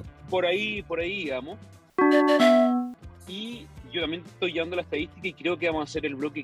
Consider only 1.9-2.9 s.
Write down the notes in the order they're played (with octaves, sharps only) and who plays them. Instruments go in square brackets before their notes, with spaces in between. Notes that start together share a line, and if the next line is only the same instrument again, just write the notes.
[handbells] D4 F#4
[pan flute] D5
D5
[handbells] B3 [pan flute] E5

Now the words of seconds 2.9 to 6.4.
Y yo también estoy llevando la estadística y creo que vamos a ser el bloque